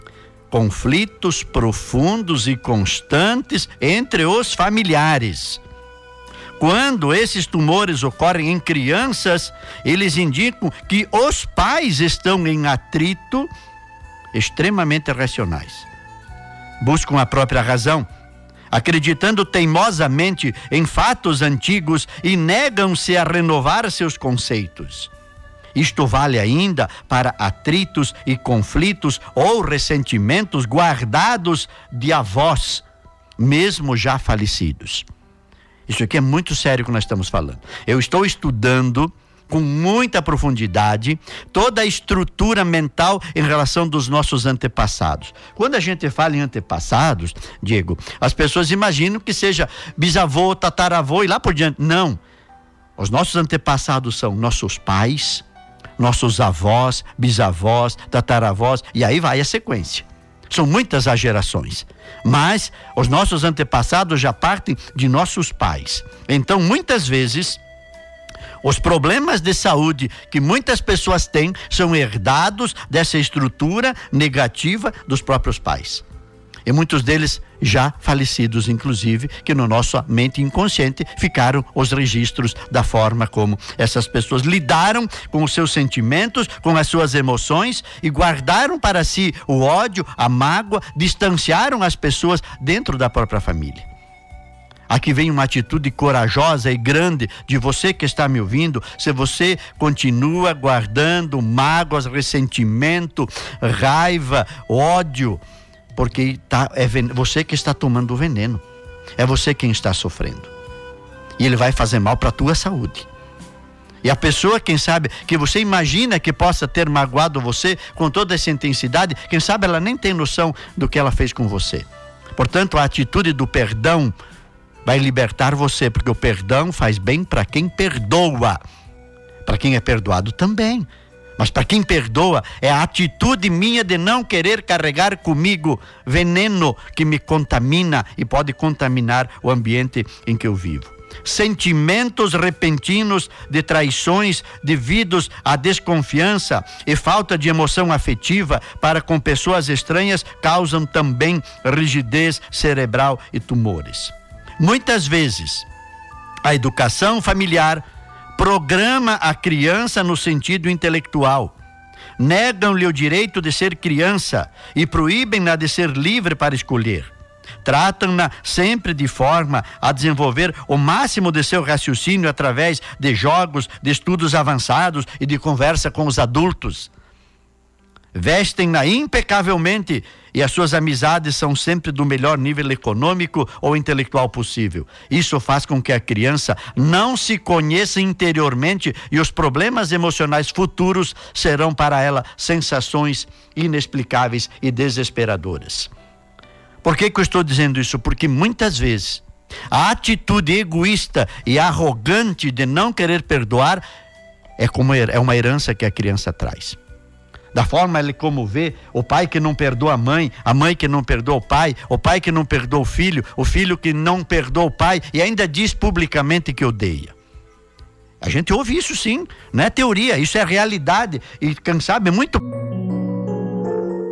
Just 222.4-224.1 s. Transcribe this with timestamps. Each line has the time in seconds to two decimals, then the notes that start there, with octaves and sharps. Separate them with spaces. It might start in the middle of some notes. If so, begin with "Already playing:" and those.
Already playing: A#2 B3 C#5
222.52 A#2 C#5
222.72 F#3
222.90 D4 B4
223.08 A#2
223.27 F#3 G#4
223.46 F#3
223.64 F4 A4
223.83 F4
223.89 A#4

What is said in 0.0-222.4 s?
conflitos profundos e constantes entre os familiares. Quando esses tumores ocorrem em crianças, eles indicam que os pais estão em atrito extremamente racionais. Buscam a própria razão, acreditando teimosamente em fatos antigos e negam-se a renovar seus conceitos. Isto vale ainda para atritos e conflitos ou ressentimentos guardados de avós, mesmo já falecidos. Isso aqui é muito sério que nós estamos falando. Eu estou estudando com muita profundidade toda a estrutura mental em relação dos nossos antepassados. Quando a gente fala em antepassados, Diego, as pessoas imaginam que seja bisavô, tataravô e lá por diante. Não. Os nossos antepassados são nossos pais, nossos avós, bisavós, tataravós e aí vai a sequência. São muitas as gerações. Mas os nossos antepassados já partem de nossos pais. Então, muitas vezes, os problemas de saúde que muitas pessoas têm são herdados dessa estrutura negativa dos próprios pais. E muitos deles já falecidos, inclusive, que no nossa mente inconsciente ficaram os registros da forma como essas pessoas lidaram com os seus sentimentos, com as suas emoções e guardaram para si o ódio, a mágoa, distanciaram as pessoas dentro da própria família. Aqui vem uma atitude corajosa e grande de você que está me ouvindo. Se você continua guardando mágoas, ressentimento, raiva, ódio, porque tá, é você que está tomando o veneno. É você quem está sofrendo. E ele vai fazer mal para a tua saúde. E a pessoa, quem sabe, que você imagina que possa ter magoado você com toda essa intensidade, quem sabe ela nem tem noção do que ela fez com você. Portanto, a atitude do perdão vai libertar você, porque o perdão faz bem para quem perdoa. Para quem é perdoado também. Mas para quem perdoa, é a atitude minha de não querer carregar comigo veneno que me contamina e pode contaminar o ambiente em que eu vivo. Sentimentos repentinos de traições devidos à desconfiança e falta de emoção afetiva para com pessoas estranhas causam também rigidez cerebral e tumores. Muitas vezes, a educação familiar programa a criança no sentido intelectual. Negam-lhe o direito de ser criança e proíbem-na de ser livre para escolher. Tratam-na sempre de forma a desenvolver o máximo de seu raciocínio através de jogos, de estudos avançados e de conversa com os adultos vestem-na impecavelmente e as suas amizades são sempre do melhor nível econômico ou intelectual possível. Isso faz com que a criança não se conheça interiormente e os problemas emocionais futuros serão para ela sensações inexplicáveis e desesperadoras. Por que, que eu estou dizendo isso? Porque muitas vezes a atitude egoísta e arrogante de não querer perdoar é como é uma herança que a criança traz da forma ele como vê, o pai que não perdoa a mãe, a mãe que não perdoa o pai, o pai que não perdoa o filho, o filho que não perdoa o pai e ainda diz publicamente que odeia. A gente ouve isso sim, não é teoria, isso é realidade e quem sabe muito